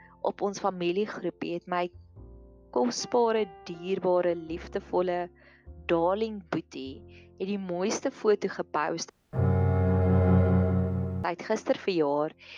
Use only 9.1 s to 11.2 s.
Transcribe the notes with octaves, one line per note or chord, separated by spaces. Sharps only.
F#2 C3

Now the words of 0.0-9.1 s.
op ons familiegroepie het my kosbare, dierbare, liefdevolle darling Boetie het die mooiste foto gepost.